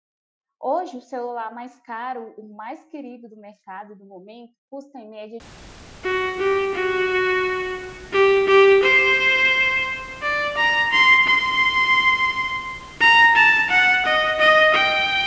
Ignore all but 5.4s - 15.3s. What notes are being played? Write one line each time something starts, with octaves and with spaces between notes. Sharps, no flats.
F#4
G4
F#4
G4
G4
C5
D5
A#5
C6
C6
A#5
A5
F#5
D#5
D#5
G5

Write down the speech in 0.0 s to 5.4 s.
Hoje, o celular mais caro, o mais querido do mercado do momento, custa em média